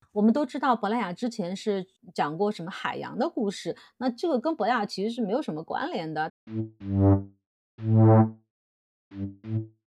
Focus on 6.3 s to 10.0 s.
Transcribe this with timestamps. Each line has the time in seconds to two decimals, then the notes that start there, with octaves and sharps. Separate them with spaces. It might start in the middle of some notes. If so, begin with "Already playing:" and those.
6.49 A2
6.83 G2
7.81 A2
9.13 G2
9.46 A2